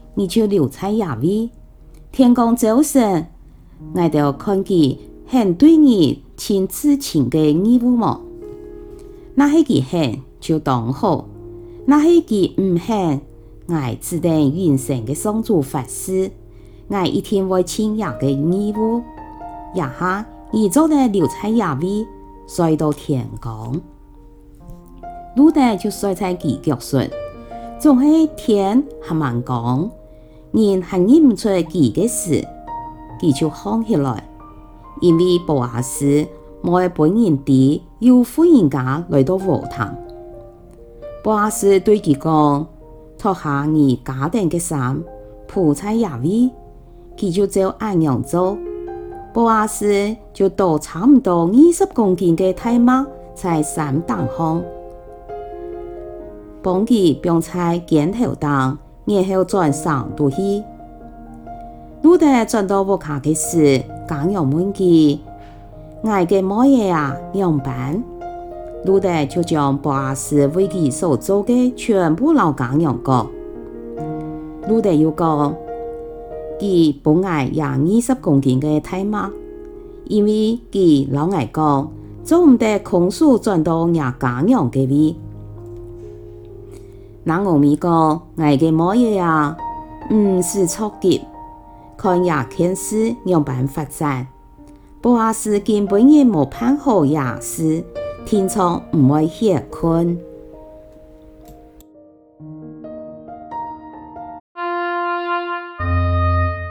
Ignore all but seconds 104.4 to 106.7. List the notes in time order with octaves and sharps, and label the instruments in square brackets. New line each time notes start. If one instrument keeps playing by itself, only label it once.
[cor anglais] F4
[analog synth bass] F2 [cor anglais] D#5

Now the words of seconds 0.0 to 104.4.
你就留在野位，天公早晨，我就看见很对你亲至亲的义务么？那系佢很就当好，那系佢唔很。我只等完成嘅上主法事，我一天会亲亚嘅义务，一下你做得留在亚位，睡到天光，路得就睡在佢脚上，总系天还蛮光，人还认唔出佢嘅事，佢就放起来，因为波阿斯冇本人地有妇人家来到禾场，波阿斯对佢讲。脱下你家庭嘅衫，铺在野位，佢就照按样做。波阿斯就倒差唔多二十公斤嘅大麦在山顶上，帮佢放在肩头当，然后转上都去。路得转到屋下嘅时，刚要问佢，爱嘅乜嘢啊？样板？路得就将波阿斯为佢所做的全部老家娘讲。路得又讲，佢不爱养二十公斤的大麦，因为佢老爱讲，做唔得空手转到人家娘嘅位。拿俄米讲，爱嘅乜嘢啊？唔是错的，看亚天使样板发展，波阿斯根本也冇盼好亚斯。天窗唔会歇困。